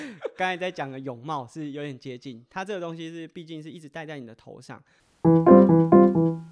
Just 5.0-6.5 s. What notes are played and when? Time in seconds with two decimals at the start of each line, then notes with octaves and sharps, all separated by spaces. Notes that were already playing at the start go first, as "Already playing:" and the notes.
5.25 E3
5.46 G3 C4 F4
5.69 E3
5.92 G3 C4 F4
6.15 E3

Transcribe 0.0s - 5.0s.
刚才在讲的泳帽是有点接近。它这个东西是毕竟是一直戴在你的头上，